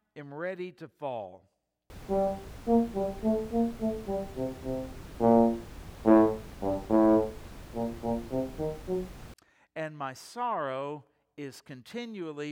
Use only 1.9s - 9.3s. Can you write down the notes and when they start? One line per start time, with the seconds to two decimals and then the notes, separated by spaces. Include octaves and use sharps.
2.10 G3
2.67 A#3
2.95 G3
3.24 A3
3.52 A#3
3.80 A3
4.07 G3
4.36 C3
4.64 C3
5.20 A#2
6.05 A2
6.62 G2
6.90 A2
7.74 A#2
8.03 A#2
8.31 C3
8.59 D#3
8.88 F#3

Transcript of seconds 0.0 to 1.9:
am ready to fall,